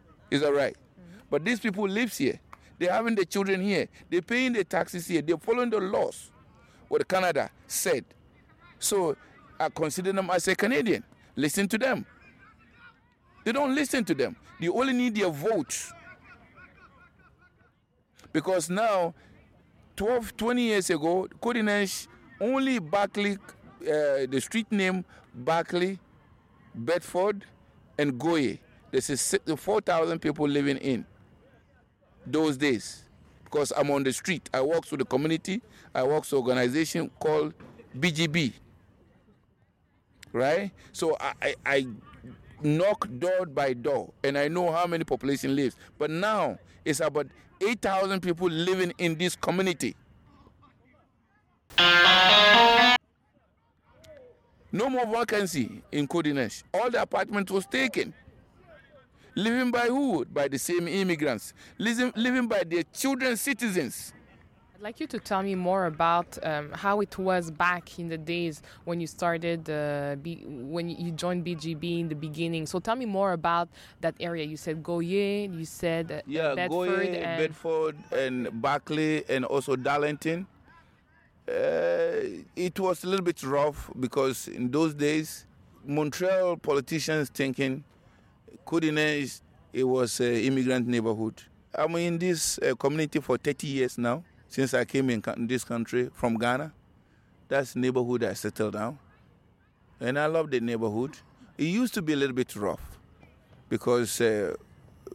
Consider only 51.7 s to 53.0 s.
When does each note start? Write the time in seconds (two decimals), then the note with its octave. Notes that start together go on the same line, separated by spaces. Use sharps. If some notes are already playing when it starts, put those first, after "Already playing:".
51.79 F3
52.05 F#3
52.29 G#3
52.54 A#3
52.78 B3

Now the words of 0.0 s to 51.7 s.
Is that right? But these people lives here. They're having the children here. They're paying the taxes here. They're following the laws. What Canada said. So I consider them as a Canadian. Listen to them. They don't listen to them. They only need their votes. Because now, 12, 20 years ago, Codinage, only Barclay, uh, the street name Barclay, Bedford, and Goye. A si- 4,000 people living in those days. Because I'm on the street. I work with the community. I work with an organization called BGB. Right? So I, I, I knock door by door and I know how many population lives. But now it's about 8,000 people living in this community.